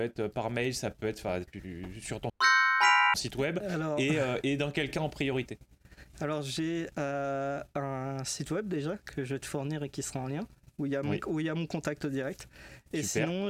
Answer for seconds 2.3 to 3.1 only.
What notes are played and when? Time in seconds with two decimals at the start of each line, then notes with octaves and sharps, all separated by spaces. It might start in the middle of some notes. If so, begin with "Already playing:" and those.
2.40 C6 E6 F#6 G6 A#6 C#7
2.81 G#5 B5 F6 B6 D7 F7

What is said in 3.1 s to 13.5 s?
site web. et, dans quel cas en priorité? Alors j'ai un site web déjà que je vais te fournir et qui sera en lien. Où il, y a mon, où il y a mon contact direct. Et sinon,